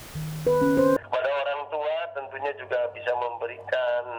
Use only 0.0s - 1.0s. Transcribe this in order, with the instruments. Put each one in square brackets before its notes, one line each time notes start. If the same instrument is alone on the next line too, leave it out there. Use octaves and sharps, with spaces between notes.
[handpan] D#3
B4
C#4
C5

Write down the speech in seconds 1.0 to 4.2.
Kepada orang tua tentunya juga bisa memberikan